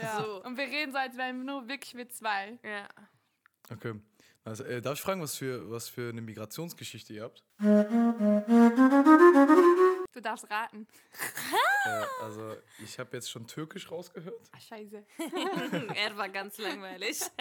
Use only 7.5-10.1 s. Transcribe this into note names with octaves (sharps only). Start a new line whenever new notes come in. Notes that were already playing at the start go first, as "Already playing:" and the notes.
G#3
A#3
G#3
A#3
C4
C#4
D#4
F4
C#4
D#4
F#4
F4
F#4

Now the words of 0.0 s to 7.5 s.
Ja. So. Und wir reden so, als wären wir nur wirklich wir zwei. Ja. Okay. Also, äh, darf ich fragen, was für, was für eine Migrationsgeschichte ihr habt?